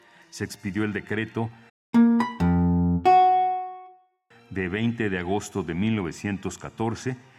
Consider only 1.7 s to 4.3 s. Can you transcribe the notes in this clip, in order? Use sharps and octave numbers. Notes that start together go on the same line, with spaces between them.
A#3
B5
F2
F#4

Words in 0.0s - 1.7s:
se expidió el decreto